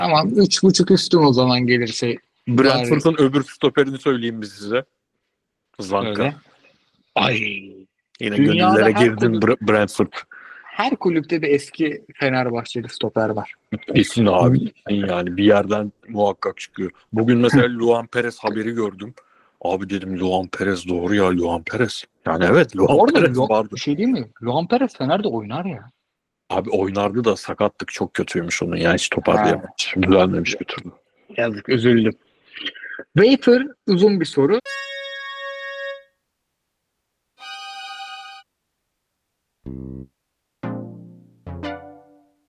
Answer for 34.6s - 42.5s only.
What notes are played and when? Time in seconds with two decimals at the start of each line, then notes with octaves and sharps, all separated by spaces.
34.65 C#5 G#6 A#6
37.40 G5 D#6 F#6
39.66 C2
40.63 A#2 F3 G#3 C4 D4
41.47 F2 C#3
41.63 D4 B4 D5 F5 F#5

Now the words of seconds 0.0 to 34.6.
Tamam. Üç buçuk üstüm o zaman gelirse. Brentford'un öbür stoperini söyleyeyim mi size? Zanka. Öyle. Ay. Yine Dünyada gönüllere girdin kulüp- Br- Brentford. Her kulüpte bir eski Fenerbahçeli stoper var. Kesin abi. Yani bir yerden muhakkak çıkıyor. Bugün mesela Luan Perez haberi gördüm. Abi dedim Luan Perez doğru ya Luan Perez. Yani evet Luan Orada Perez Lo- vardı. bir şey değil mi? Luan Perez Fener'de oynar ya. Abi oynardı da sakatlık çok kötüymüş onun. Yani hiç toparlayamamış. Düzelmemiş bir türlü. Yazık üzüldüm. Wafer uzun bir soru.